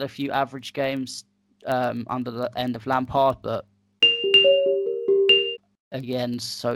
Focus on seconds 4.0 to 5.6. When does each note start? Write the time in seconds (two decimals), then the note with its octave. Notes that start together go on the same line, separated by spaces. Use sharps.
4.02 A#4 F7
4.24 G4
4.34 F7
4.44 C#5
4.66 G4
4.86 A#4
5.08 G4
5.29 A#4 F7